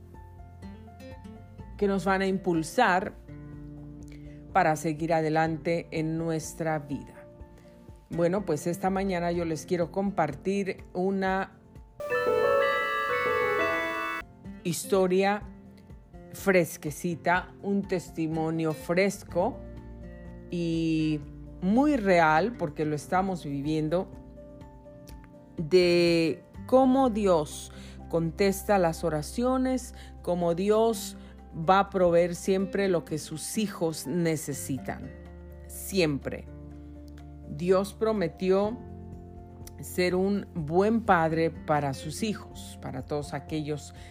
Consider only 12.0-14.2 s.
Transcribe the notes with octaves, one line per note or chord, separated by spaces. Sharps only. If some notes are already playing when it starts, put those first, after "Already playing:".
Already playing: D5
B4 E6 A6 E7
A4
C#5
D6 G#6 B6 F#7
B4 C#6 F#6 A6 C#7
A4
G#4
E4 F#6 B6 E7